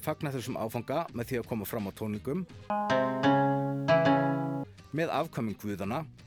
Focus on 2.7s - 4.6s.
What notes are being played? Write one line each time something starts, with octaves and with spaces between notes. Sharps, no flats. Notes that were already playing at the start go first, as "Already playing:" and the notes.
Already playing: G#3
C3 C4
C#3 C#4
E3 E4
C#3 C#4